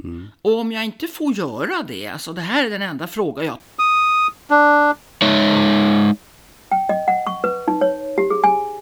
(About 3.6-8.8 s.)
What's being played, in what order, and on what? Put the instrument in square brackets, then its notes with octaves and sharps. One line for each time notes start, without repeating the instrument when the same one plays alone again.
[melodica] D#6
D4
[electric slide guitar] G#3 D#4 C#5 E5
[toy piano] G5
D#5
F#5
C#6
B4
D#4
C#5
G4
G#4
G#5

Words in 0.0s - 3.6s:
Och om jag inte får göra det, alltså det här är den enda fråga jag